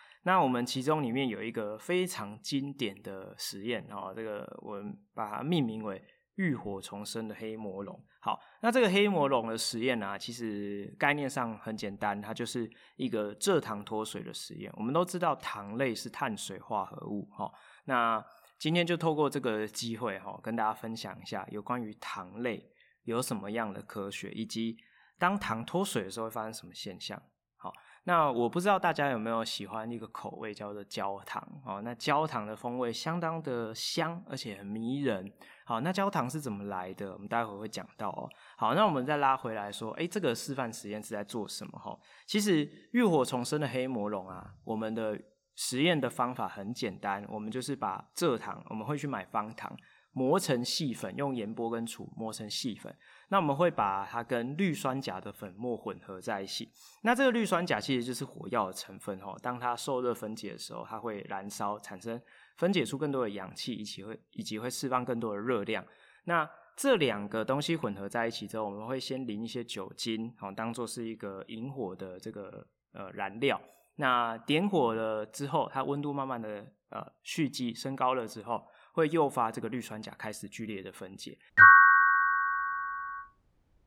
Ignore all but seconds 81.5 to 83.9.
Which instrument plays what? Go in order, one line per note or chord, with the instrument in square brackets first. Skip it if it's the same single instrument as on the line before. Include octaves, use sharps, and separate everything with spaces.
[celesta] C#6 E6 F#6 G6 A#6